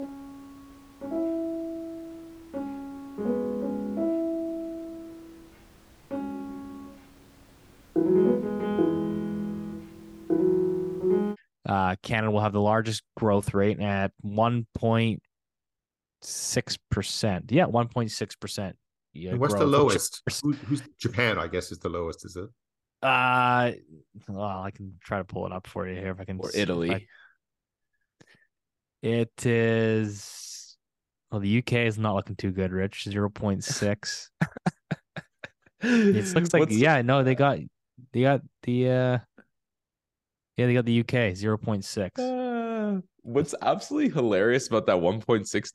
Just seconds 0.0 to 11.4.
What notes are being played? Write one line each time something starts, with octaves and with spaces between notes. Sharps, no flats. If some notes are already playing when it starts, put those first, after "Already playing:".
Already playing: C#4
C#4
E4
C#4
G#3
B3
C#4
E4
C#4
E3
F#3
G#3
B3
G#3
G#3
E3
E3
F#3
F#3
G#3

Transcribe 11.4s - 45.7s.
Uh, Canada will have the largest growth rate at 1.6 percent. Yeah, 1.6 percent. Yeah, what's the lowest? Who, who's Japan? I guess is the lowest. Is it? Uh, well, I can try to pull it up for you here if I can. Or Italy? I- It is. Well, the UK is not looking too good, Rich. 0.6. It looks like What's- yeah, no, they got they got the uh yeah, they got the UK 0.6. Uh, what's absolutely hilarious about that 1.6